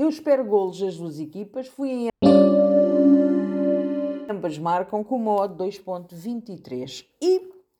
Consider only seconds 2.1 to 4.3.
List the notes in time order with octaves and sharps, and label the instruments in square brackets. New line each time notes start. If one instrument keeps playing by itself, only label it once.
[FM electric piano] G3 C#4 D4 F4 D5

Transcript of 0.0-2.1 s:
eu espero golos das duas equipas, fui em